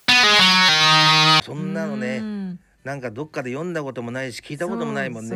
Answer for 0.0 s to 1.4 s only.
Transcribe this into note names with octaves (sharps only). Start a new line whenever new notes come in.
B3
G#3
F#3
D#3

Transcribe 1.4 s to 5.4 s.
そんなのねなんかどっかで読んだこともないし聞いたこともないもんね。